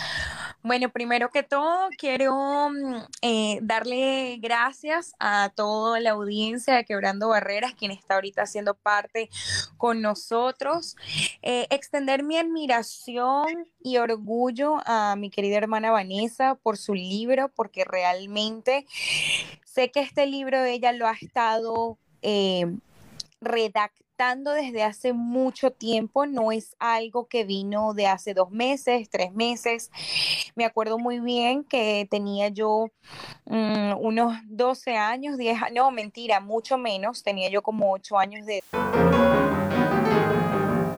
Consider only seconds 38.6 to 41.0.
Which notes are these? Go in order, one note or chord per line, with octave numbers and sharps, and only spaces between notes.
G1 A4 B4
F2 C#3 F3 A#3 A#4 C5
D#2 B4 C#5
D#3 G#3 C#4
G2
D#3 F#3 B3
A1 G4
A4
G#2 D#3 G#3 G#4
A#1 G#4
G#2 D#3 G3
A#1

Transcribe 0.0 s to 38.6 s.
Bueno, primero que todo, quiero mm, eh, darle gracias a toda la audiencia de Quebrando Barreras, quien está ahorita haciendo parte con nosotros. Eh, extender mi admiración y orgullo a mi querida hermana Vanessa por su libro, porque realmente sé que este libro ella lo ha estado eh, redactando desde hace mucho tiempo, no es algo que vino de hace dos meses, tres meses. Me acuerdo muy bien que tenía yo mm, unos 12 años, 10, no, mentira, mucho menos, tenía yo como 8 años de